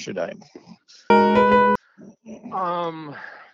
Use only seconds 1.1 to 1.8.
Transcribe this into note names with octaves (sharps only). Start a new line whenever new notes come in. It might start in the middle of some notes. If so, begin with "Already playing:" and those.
Already playing: G#3 F#4 A#4
B4
B4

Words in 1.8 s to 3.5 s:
Um,